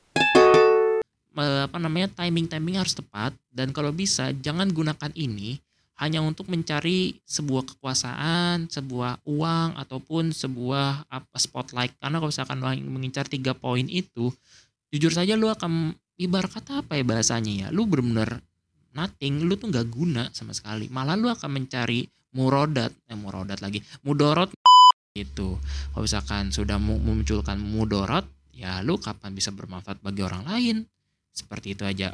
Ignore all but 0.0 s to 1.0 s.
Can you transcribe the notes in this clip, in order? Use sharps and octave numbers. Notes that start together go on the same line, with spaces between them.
G#5 A5
F#4 A4 D#5
A4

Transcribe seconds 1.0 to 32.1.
apa namanya timing-timing harus tepat. Dan kalau bisa jangan gunakan ini hanya untuk mencari sebuah kekuasaan, sebuah uang ataupun sebuah apa spotlight. Karena kalau misalkan lo mengincar tiga poin itu jujur saja lu akan ibarat kata apa ya bahasanya ya? Lu bener-bener nothing lu tuh nggak guna sama sekali. Malah lu akan mencari murodat eh murodat lagi mudorot itu kalau misalkan sudah memunculkan mudorot ya lu kapan bisa bermanfaat bagi orang lain seperti itu aja.